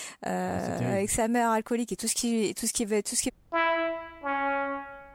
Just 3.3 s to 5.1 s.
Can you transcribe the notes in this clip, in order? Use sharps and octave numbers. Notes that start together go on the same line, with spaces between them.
E4
C#4